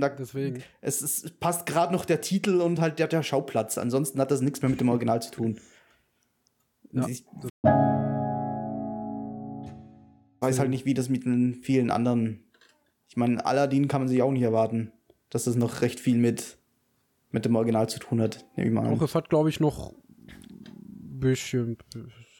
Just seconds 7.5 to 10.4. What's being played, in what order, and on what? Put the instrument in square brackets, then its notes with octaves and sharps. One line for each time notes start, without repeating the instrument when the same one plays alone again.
[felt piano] A1 C#3 D#5 E5 F#5 G#5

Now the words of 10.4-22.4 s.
weiß halt nicht, wie das mit den vielen anderen. Ich meine, Aladdin kann man sich auch nicht erwarten, dass das noch recht viel mit, mit dem Original zu tun hat. Nehme ich mal Auch an. es hat, glaube ich, noch bisschen...